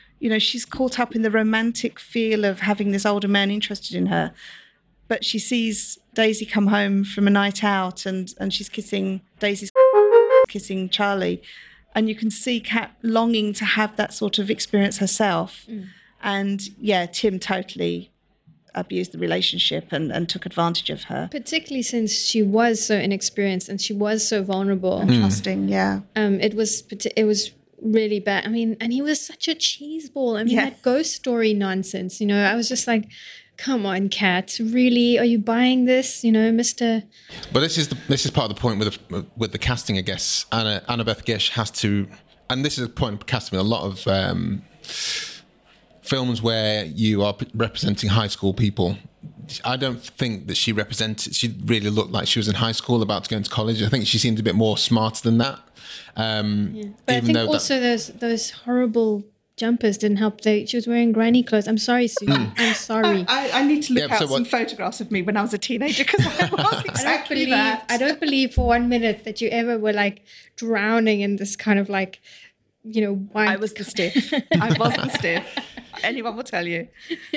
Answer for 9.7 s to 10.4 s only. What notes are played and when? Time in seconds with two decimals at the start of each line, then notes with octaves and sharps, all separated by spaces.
9.75 C5
9.93 G#4
10.11 A#4
10.29 C5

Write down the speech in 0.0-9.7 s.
you know, she's caught up in the romantic feel of having this older man interested in her. But she sees Daisy come home from a night out and, and she's kissing, Daisy's